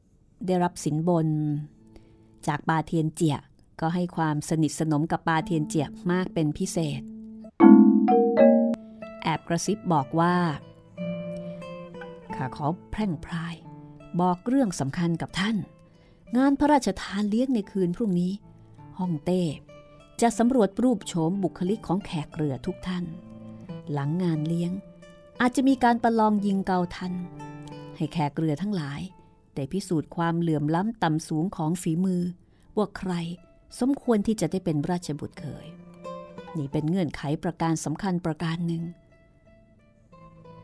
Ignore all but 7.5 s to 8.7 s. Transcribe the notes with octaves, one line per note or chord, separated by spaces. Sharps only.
G#3 A3 C4 D4 E4
A#4 F#5
A#3 C#5 D#5